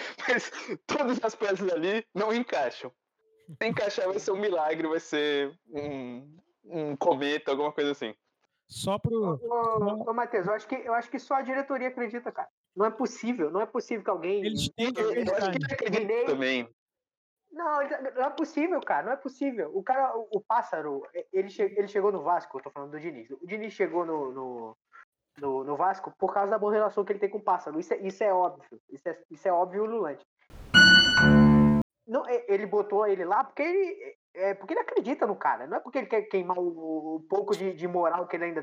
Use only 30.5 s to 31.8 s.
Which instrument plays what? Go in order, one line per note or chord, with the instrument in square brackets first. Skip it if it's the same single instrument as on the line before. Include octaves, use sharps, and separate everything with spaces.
[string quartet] F#6
D2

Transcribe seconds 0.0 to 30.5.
Mas todas as peças ali não encaixam. Se encaixar vai ser um milagre, vai ser um, um cometa, alguma coisa assim. Só pro. Ô, ô, Matheus, eu acho, que, eu acho que só a diretoria acredita, cara. Não é possível, não é possível que alguém. Eles têm que acreditar. Eu acho que ele acredita também. Não, não é possível, cara, não é possível. O cara, o, o Pássaro, ele, che, ele chegou no Vasco, eu tô falando do Diniz. O Diniz chegou no, no, no, no Vasco por causa da boa relação que ele tem com o Pássaro. Isso é, isso é óbvio. Isso é, isso é óbvio e ululante.